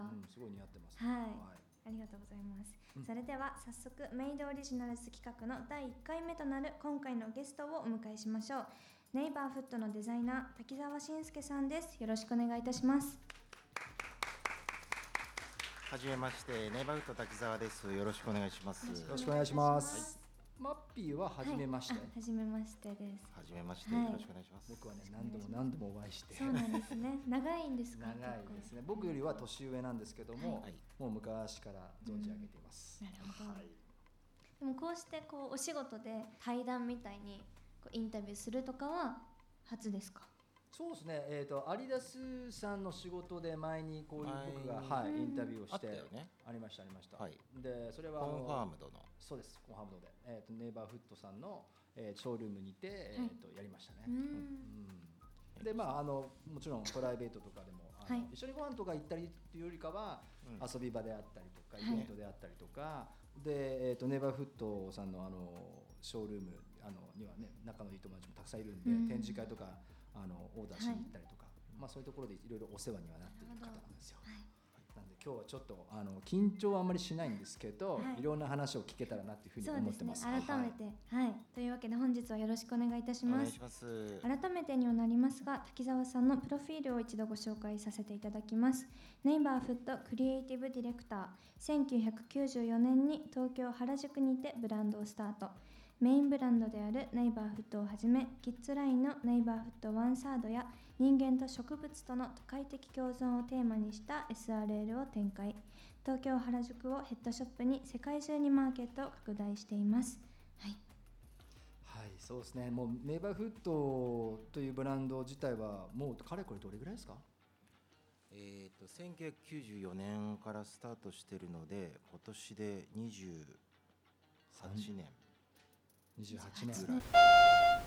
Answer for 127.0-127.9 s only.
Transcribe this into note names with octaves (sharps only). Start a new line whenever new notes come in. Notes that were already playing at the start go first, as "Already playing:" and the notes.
F5